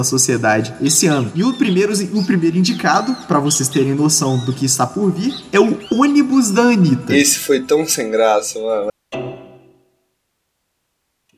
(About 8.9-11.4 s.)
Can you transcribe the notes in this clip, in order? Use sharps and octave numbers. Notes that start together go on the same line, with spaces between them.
C2 B2 C4 E4 C5 C#5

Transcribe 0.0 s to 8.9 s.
sociedade esse ano. E o primeiro, o primeiro indicado, pra vocês terem noção do que está por vir, é o ônibus da Anitta. Esse foi tão sem graça, mano.